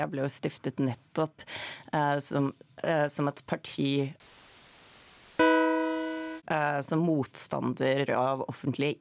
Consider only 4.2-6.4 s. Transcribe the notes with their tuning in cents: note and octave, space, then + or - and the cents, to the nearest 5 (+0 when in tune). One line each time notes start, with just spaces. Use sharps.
D#4 +45 B4 +0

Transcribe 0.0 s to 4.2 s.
ble jo stiftet nettopp eh, som Eh, som et parti